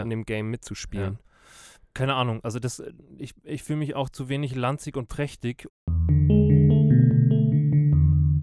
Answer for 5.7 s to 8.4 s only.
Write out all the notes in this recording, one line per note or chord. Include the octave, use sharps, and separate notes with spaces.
E2
D3
G#3
D3
A3
B2
B2
A3
D3
D3
E2
E2